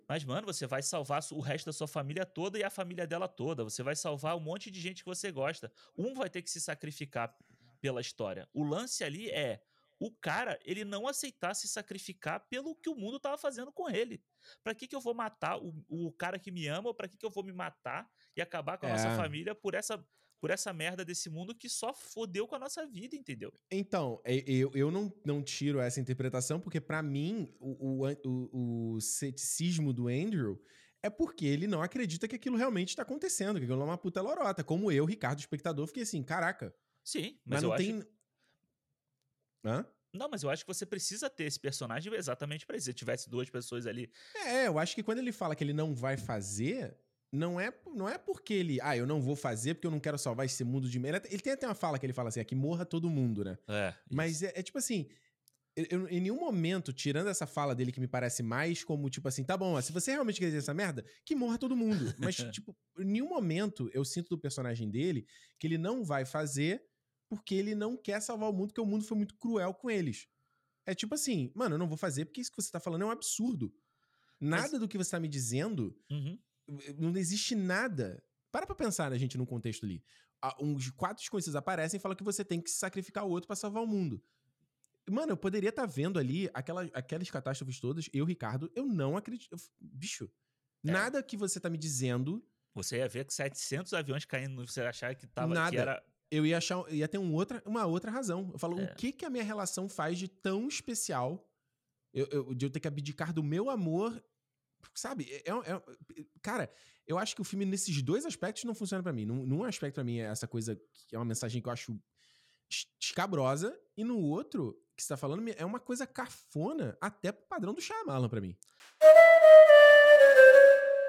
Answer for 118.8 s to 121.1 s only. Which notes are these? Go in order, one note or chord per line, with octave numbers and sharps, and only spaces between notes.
D#5
E5
D#5
D#5
D5
C#5
C5
C#5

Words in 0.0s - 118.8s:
mas mano, você vai salvar o resto da sua família toda e a família dela toda. Você vai salvar um monte de gente que você gosta. Um vai ter que se sacrificar pela história. O lance ali é o cara, ele não aceitar se sacrificar pelo que o mundo tava fazendo com ele. Pra que que eu vou matar o, o cara que me ama ou pra que que eu vou me matar e acabar com a É. nossa família por essa por essa merda desse mundo que só fodeu com a nossa vida, entendeu? Então, eu, eu não, não tiro essa interpretação, porque pra mim, o, o, o, ceticismo do Andrew é porque ele não acredita que aquilo realmente tá acontecendo, que aquilo é uma puta lorota. Como eu, Ricardo, espectador, fiquei assim, caraca. Sim, Mas, mas, não acho tem. Hã? Não, mas eu acho que você precisa ter esse personagem exatamente pra isso. Se tivesse duas pessoas ali É, eu acho que quando ele fala que ele não vai fazer, não é, não é porque ele, ah, eu não vou fazer porque eu não quero salvar esse mundo de merda. Ele tem até uma fala que ele fala assim, é que morra todo mundo, né? É. Mas é, é tipo assim, eu- eu- em nenhum momento, tirando essa fala dele que me parece mais como, tipo assim, tá bom, se você realmente quer dizer essa merda, que morra todo mundo. Mas, tipo, em nenhum momento eu sinto do personagem dele que ele não vai fazer porque ele não quer salvar o mundo, porque o mundo foi muito cruel com eles. É tipo assim, mano, eu não vou fazer porque isso que você tá falando é um absurdo. Nada do que você tá me dizendo Uhum. não existe nada. Para pra pensar na gente num contexto ali. Uns quatro desconhecidos aparecem e falam que você tem que se sacrificar o outro pra salvar o mundo. Mano, eu poderia estar vendo ali aquela, aquelas catástrofes todas, eu, Ricardo, eu não acredito. eu- bicho, É. nada que você tá me dizendo, Você ia ver que 700 aviões caindo, você achar que tava Nada. que era eu ia achar, ia ter um outra, uma outra razão. Eu falo, É. o que que a minha relação faz de tão especial eu, eu- de eu ter que abdicar do meu amor, sabe? É, é- é- cara, eu acho que o filme nesses dois aspectos não funciona pra mim. Num, num aspecto pra mim é essa coisa que é uma mensagem que eu acho es- escabrosa e no outro que você tá falando é uma coisa cafona até pro padrão do Shyamalan pra mim.